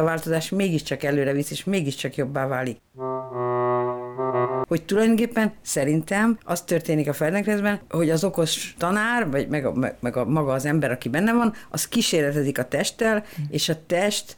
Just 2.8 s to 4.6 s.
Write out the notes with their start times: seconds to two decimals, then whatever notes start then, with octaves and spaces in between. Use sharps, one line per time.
2.97 C3
3.27 B2
4.17 C3
4.32 B2
4.47 C3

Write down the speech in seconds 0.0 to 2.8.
változás tudás mégiscsak előre visz, és mégiscsak jobbá válik.